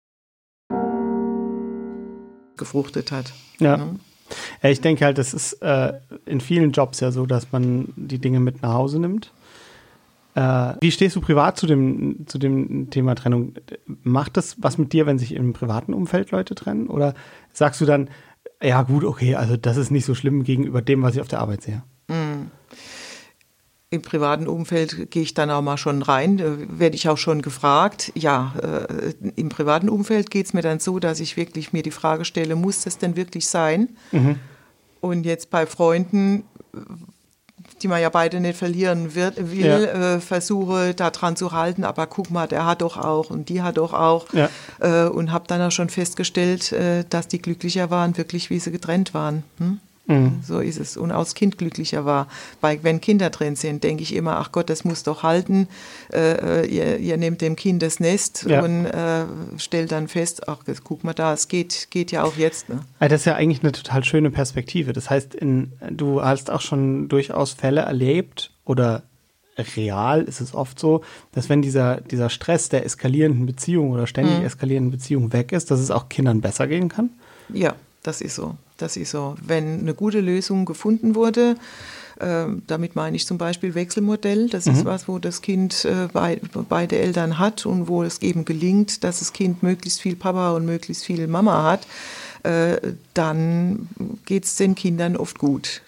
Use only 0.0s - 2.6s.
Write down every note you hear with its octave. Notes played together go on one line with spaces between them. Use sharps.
C2 A#3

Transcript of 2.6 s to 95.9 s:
gefruchtet hat. Ja. ja. ja ich denke halt, das ist äh, in vielen Jobs ja so, dass man die Dinge mit nach Hause nimmt äh, wie stehst du privat zu dem, zu dem Thema Trennung? Macht das was mit dir, wenn sich im privaten Umfeld Leute trennen? Oder sagst du dann, ja gut, okay, also das ist nicht so schlimm gegenüber dem, was ich auf der Arbeit sehe? Mm. Im privaten Umfeld gehe ich dann auch mal schon rein, werde ich auch schon gefragt. Ja, äh, im privaten Umfeld geht es mir dann so, dass ich wirklich mir die Frage stelle, muss das denn wirklich sein? Mhm. Und jetzt bei Freunden die man ja beide nicht verlieren wird, will, ja. äh, versuche da dran zu halten, aber guck mal, der hat doch auch und die hat doch auch. Ja. Äh, und habe dann auch schon festgestellt, äh, dass die glücklicher waren, wirklich wie sie getrennt waren. Hm? Mhm. So ist es. Und das Kind glücklicher war. Weil wenn Kinder drin sind, denke ich immer, ach Gott, das muss doch halten. Äh, ihr, ihr, nehmt dem Kind das Nest ja. und äh, stellt dann fest, ach, guck mal da, es geht, geht ja auch jetzt. Ne? Das ist ja eigentlich eine total schöne Perspektive. Das heißt, in, du hast auch schon durchaus Fälle erlebt oder real ist es oft so, dass wenn dieser, dieser Stress der eskalierenden Beziehung oder ständig mhm. eskalierenden Beziehung weg ist, dass es auch Kindern besser gehen kann? Ja, das ist so. Das ist so. Wenn eine gute Lösung gefunden wurde, äh, damit meine ich zum Beispiel Wechselmodell. Das mhm. ist was, wo das Kind äh, bei, beide Eltern hat und wo es eben gelingt, dass das Kind möglichst viel Papa und möglichst viel Mama hat. Äh, dann geht es den Kindern oft gut.